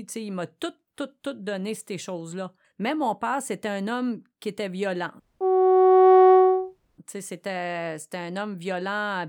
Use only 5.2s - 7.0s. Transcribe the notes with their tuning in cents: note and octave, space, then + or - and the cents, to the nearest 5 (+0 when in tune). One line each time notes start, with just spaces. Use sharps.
F#4 +15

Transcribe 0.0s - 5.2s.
Tu sais, il m'a tout, tout, tout donné ces choses-là. Mais mon père, c'était un homme qui était violent.